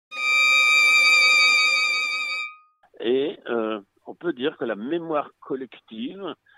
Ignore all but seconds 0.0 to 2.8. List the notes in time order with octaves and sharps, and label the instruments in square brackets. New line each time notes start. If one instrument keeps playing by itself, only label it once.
[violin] D#6 D7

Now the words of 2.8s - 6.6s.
et euh, on peut dire que la mémoire collective